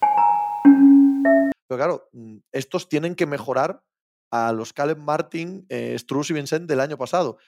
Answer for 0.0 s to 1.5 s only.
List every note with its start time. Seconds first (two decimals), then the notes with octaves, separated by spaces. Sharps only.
0.02 G#5
0.17 A#5
0.65 C#4
1.25 E5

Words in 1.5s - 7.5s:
Pero claro, mm, estos tienen que mejorar a los Caleb Martin, eh, Struz y Vincent del año pasado.